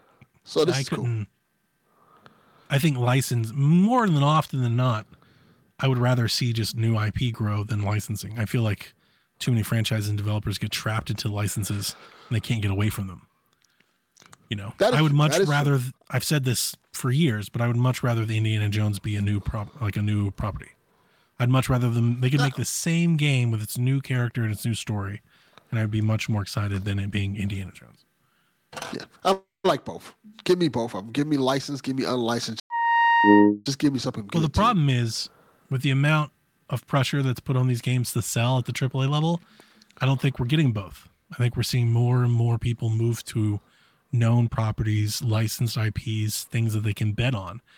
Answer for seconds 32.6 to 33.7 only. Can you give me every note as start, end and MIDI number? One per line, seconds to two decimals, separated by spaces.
32.73 33.46 82
33.25 33.49 44